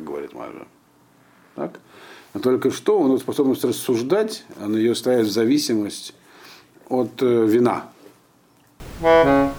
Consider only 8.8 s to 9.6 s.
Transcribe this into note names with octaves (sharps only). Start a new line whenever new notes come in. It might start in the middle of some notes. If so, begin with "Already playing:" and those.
E3
C#3